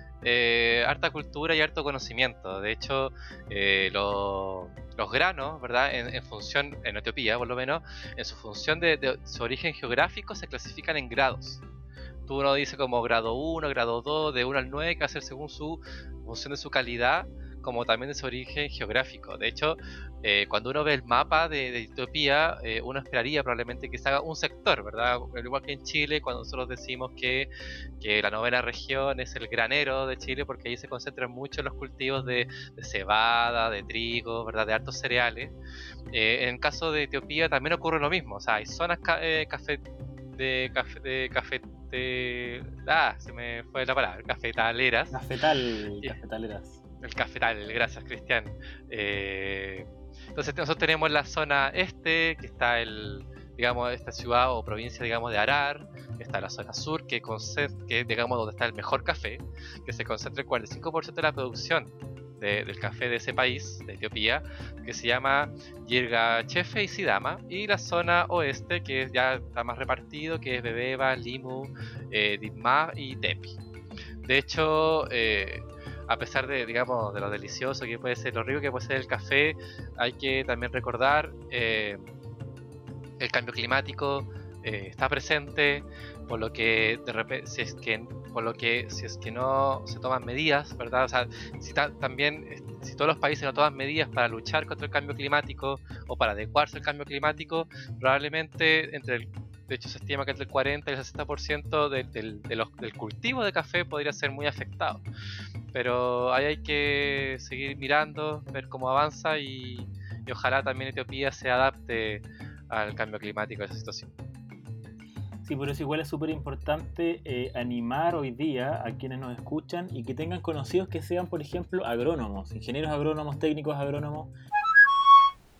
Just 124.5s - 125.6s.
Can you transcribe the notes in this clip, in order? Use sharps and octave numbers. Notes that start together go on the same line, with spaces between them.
G#5
E6
G#6
C#6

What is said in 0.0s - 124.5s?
eh, harta cultura y harto conocimiento. De hecho, eh, lo, los granos, ¿verdad? En, en, función, en Etiopía por lo menos, en su función de, su origen geográfico se clasifican en grados. Tú uno dice como grado 1, grado 2, de 1 al 9, que ser según su función de su calidad como también de su origen geográfico. De hecho, eh, cuando uno ve el mapa de, de Etiopía, eh, uno esperaría probablemente que se haga un sector, ¿verdad? Igual que en Chile, cuando nosotros decimos que, que, la novena región es el granero de Chile, porque ahí se concentran mucho los cultivos de, de cebada, de trigo, ¿verdad? De hartos cereales. Eh, en el caso de Etiopía también ocurre lo mismo, o sea, hay zonas ca eh, café de café de café de, ah se me fue la palabra cafetaleras cafetal cafetaleras el cafetal, gracias Cristian. Eh, entonces nosotros tenemos la zona este, que está el, digamos, esta ciudad o provincia, digamos, de Arar, que está la zona sur, que, que digamos, donde está el mejor café, que se concentra el 45% de la producción de, del café de ese país, de Etiopía, que se llama Yirga Chefe y Sidama, y la zona oeste, que ya está más repartido, que es Bebeba, Limu, eh, y Tepi. De hecho, eh, a pesar de, digamos, de lo delicioso que puede ser, lo rico que puede ser el café, hay que también recordar eh, el cambio climático eh, está presente, por lo que de si es que, por lo que si es que no se toman medidas, ¿verdad? O sea, si ta también, si todos los países no toman medidas para luchar contra el cambio climático o para adecuarse al cambio climático, probablemente entre el de hecho, se estima que entre el 40 y el 60% de, de, de los, del cultivo de café podría ser muy afectado. Pero ahí hay que seguir mirando, ver cómo avanza y, y ojalá también Etiopía se adapte al cambio climático de esa situación. Sí, por eso igual es súper importante eh, animar hoy día a quienes nos escuchan y que tengan conocidos que sean, por ejemplo, agrónomos, ingenieros agrónomos, técnicos agrónomos,